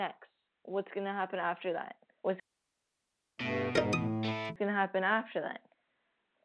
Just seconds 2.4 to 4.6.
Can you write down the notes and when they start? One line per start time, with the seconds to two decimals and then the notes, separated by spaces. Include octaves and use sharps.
3.40 G2 B2 A3
3.75 G#2 D#4 A#4
3.93 A2 D#6
4.24 A3 E4